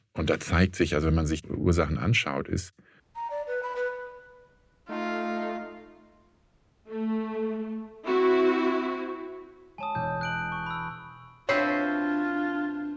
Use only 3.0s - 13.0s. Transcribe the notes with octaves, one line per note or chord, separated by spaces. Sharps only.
A#5
D5
B4
B5
B4
A3 D#4 F4
A3
C4 E4 F#4
G#3 C#5 G#5 A5 D#6 D#7
E1 D6 E6 G6
F#6 D7 F#7
A#6
C#6
B5 E6
B2 C4 D4 E4 F4 C#5 C7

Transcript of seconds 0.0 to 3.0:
und da zeigt sich, also wenn man sich Ursachen anschaut, ist,